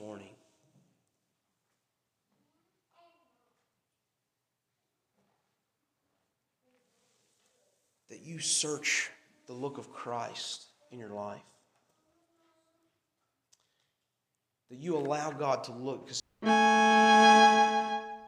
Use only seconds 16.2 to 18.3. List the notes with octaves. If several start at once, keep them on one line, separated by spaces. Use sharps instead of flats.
A3 G#5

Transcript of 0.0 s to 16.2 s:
morning. That you search the look of Christ in your life. That you allow God to look because